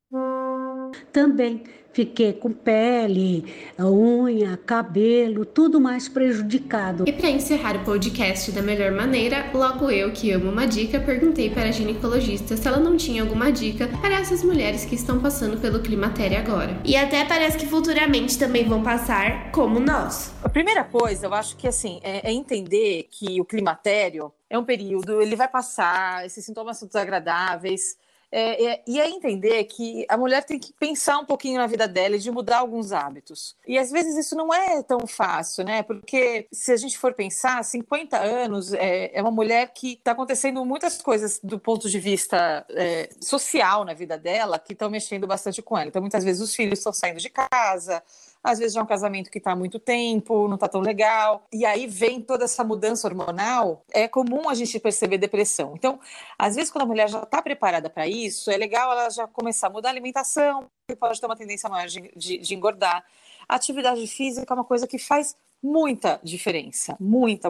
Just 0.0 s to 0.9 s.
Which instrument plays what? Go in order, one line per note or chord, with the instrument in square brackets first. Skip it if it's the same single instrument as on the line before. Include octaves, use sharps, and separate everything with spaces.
[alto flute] C4